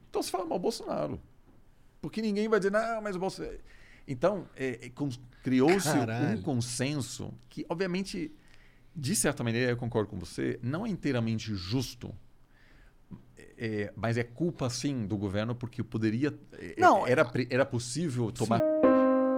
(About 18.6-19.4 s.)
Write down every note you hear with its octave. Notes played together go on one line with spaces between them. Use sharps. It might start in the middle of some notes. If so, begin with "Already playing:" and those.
Already playing: D#4
C4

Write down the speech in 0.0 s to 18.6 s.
Então, você fala mal Bolsonaro. Porque ninguém vai dizer, não, mas o Bolsonaro... Então, é, é criou-se um consenso que, obviamente, de certa maneira, eu concordo com você, não é inteiramente justo. É, mas é culpa sim do governo porque poderia é, não, era, era possível tomar